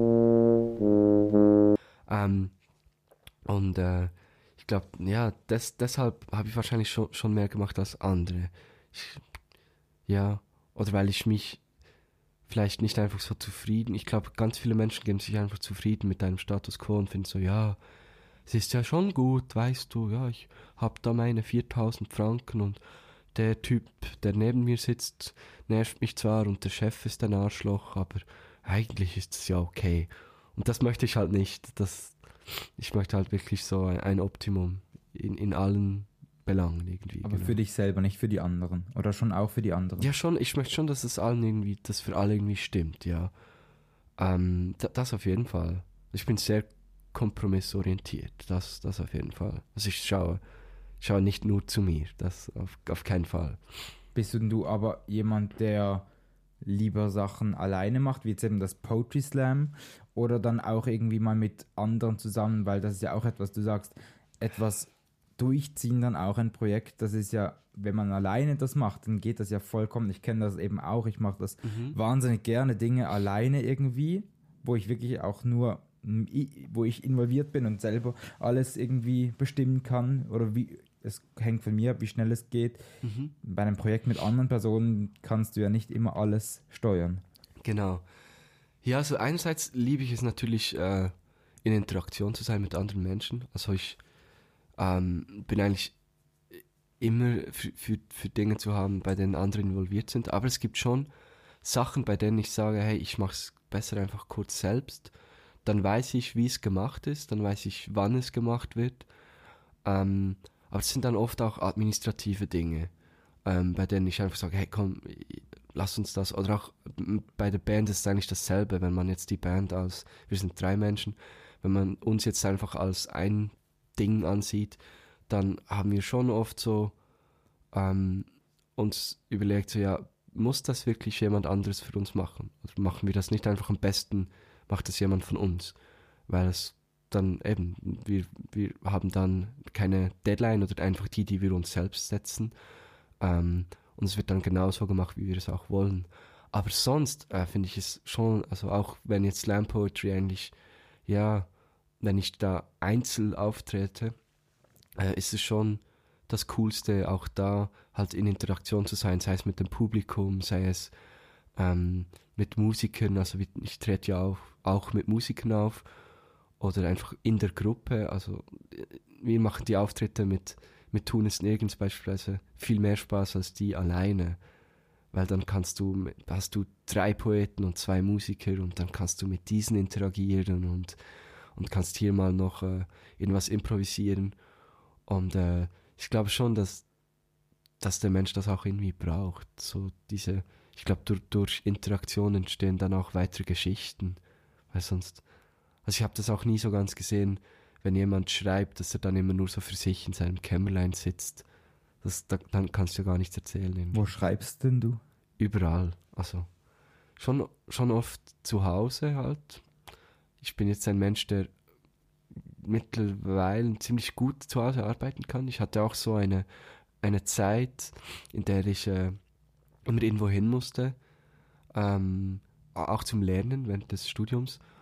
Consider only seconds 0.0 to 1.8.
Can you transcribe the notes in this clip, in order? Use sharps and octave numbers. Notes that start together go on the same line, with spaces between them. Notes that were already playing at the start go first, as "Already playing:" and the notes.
Already playing: A#2
G#2
G#2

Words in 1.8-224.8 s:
Ähm, und äh, ich glaube, ja, des, deshalb habe ich wahrscheinlich schon, schon mehr gemacht als andere. Ich, ja, oder weil ich mich vielleicht nicht einfach so zufrieden. Ich glaube, ganz viele Menschen geben sich einfach zufrieden mit einem Status quo und finden so, ja, es ist ja schon gut, weißt du, ja, ich hab da meine 4000 Franken und der Typ, der neben mir sitzt, nervt mich zwar und der Chef ist ein Arschloch, aber eigentlich ist es ja okay. Und das möchte ich halt nicht. Das, ich möchte halt wirklich so ein, ein Optimum in, in allen Belangen irgendwie. Aber genau. für dich selber, nicht für die anderen. Oder schon auch für die anderen. Ja, schon. Ich möchte schon, dass es allen irgendwie, dass für alle irgendwie stimmt, ja. Ähm, das auf jeden Fall. Ich bin sehr kompromissorientiert. Das, das auf jeden Fall. Also ich schaue schau nicht nur zu mir, das auf, auf keinen Fall. Bist du aber jemand, der lieber Sachen alleine macht, wie jetzt eben das Poetry Slam, oder dann auch irgendwie mal mit anderen zusammen, weil das ist ja auch etwas, du sagst, etwas durchziehen dann auch ein Projekt, das ist ja, wenn man alleine das macht, dann geht das ja vollkommen, ich kenne das eben auch, ich mache das mhm. wahnsinnig gerne Dinge alleine irgendwie, wo ich wirklich auch nur wo ich involviert bin und selber alles irgendwie bestimmen kann oder wie es hängt von mir ab, wie schnell es geht. Mhm. Bei einem Projekt mit anderen Personen kannst du ja nicht immer alles steuern. Genau. Ja, also einerseits liebe ich es natürlich, äh, in Interaktion zu sein mit anderen Menschen. Also ich ähm, bin eigentlich immer für, für, für Dinge zu haben, bei denen andere involviert sind. Aber es gibt schon Sachen, bei denen ich sage, hey, ich mache es besser einfach kurz selbst. Dann weiß ich, wie es gemacht ist, dann weiß ich, wann es gemacht wird. Ähm, aber es sind dann oft auch administrative Dinge, ähm, bei denen ich einfach sage, hey komm, lass uns das. Oder auch bei der Band ist es eigentlich dasselbe, wenn man jetzt die Band als, wir sind drei Menschen, wenn man uns jetzt einfach als ein Ding ansieht, dann haben wir schon oft so ähm, uns überlegt, so ja, muss das wirklich jemand anderes für uns machen? Oder machen wir das nicht einfach am besten, macht das jemand von uns? Weil es dann eben, wir, wir haben dann keine Deadline oder einfach die, die wir uns selbst setzen. Ähm, und es wird dann genauso gemacht, wie wir es auch wollen. Aber sonst äh, finde ich es schon, also auch wenn jetzt Slam Poetry eigentlich, ja, wenn ich da einzeln auftrete, äh, ist es schon das Coolste, auch da halt in Interaktion zu sein, sei es mit dem Publikum, sei es ähm, mit Musikern, also ich trete ja auch, auch mit Musikern auf oder einfach in der Gruppe. Also wir machen die Auftritte mit, mit Tun es nirgends beispielsweise viel mehr Spaß als die alleine. Weil dann kannst du, hast du drei Poeten und zwei Musiker und dann kannst du mit diesen interagieren und, und kannst hier mal noch äh, irgendwas improvisieren. Und äh, ich glaube schon, dass, dass der Mensch das auch irgendwie braucht. So diese, ich glaube, durch, durch Interaktion entstehen dann auch weitere Geschichten. Weil sonst, also ich habe das auch nie so ganz gesehen, wenn jemand schreibt, dass er dann immer nur so für sich in seinem Kämmerlein sitzt. das, da, dann kannst du ja gar nichts erzählen. irgendwie. Wo schreibst denn du? Überall. Also schon, schon oft zu Hause halt. Ich bin jetzt ein Mensch, der mittlerweile ziemlich gut zu Hause arbeiten kann. Ich hatte auch so eine, eine Zeit, in der ich äh, immer irgendwo hin musste, ähm, auch zum Lernen während des Studiums.